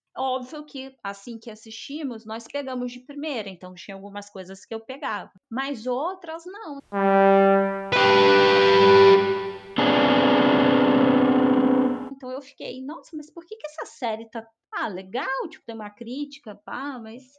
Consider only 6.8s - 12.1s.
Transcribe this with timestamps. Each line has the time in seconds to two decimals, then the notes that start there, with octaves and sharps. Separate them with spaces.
6.94 G3
7.92 G4 B4
9.78 B3 C4 D4 G#4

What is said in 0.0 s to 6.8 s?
Óbvio que assim que assistimos, nós pegamos de primeira, então tinha algumas coisas que eu pegava, mas outras não.